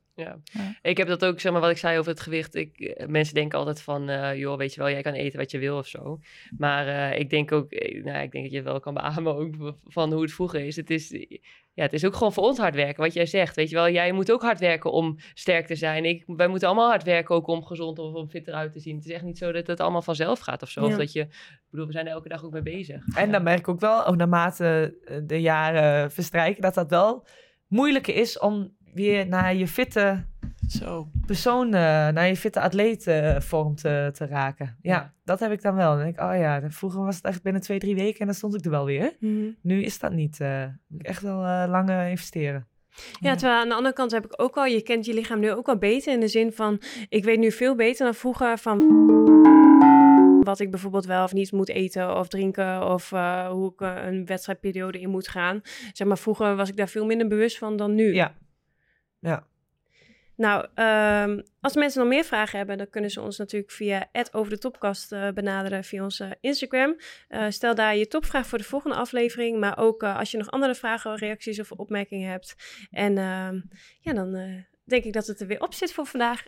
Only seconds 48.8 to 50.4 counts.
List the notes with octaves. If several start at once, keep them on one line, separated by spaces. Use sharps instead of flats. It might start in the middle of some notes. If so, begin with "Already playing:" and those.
Already playing: D#4
A3
A4
D#4
C#4 G#5 B5
C#4
C#4 F#5 A5
C#4
F#4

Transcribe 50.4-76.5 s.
wat ik bijvoorbeeld wel of niet moet eten of drinken of uh, hoe ik uh, een wedstrijdperiode in moet gaan. Zeg maar, vroeger was ik daar veel minder bewust van dan nu. Ja, ja. Nou, um, als mensen nog meer vragen hebben, dan kunnen ze ons natuurlijk via over de topkast uh, benaderen via onze Instagram. Uh, stel daar je topvraag voor de volgende aflevering, maar ook uh, als je nog andere vragen, reacties of opmerkingen hebt. En ehm, ja, dan denk ik dat het er weer op zit voor vandaag.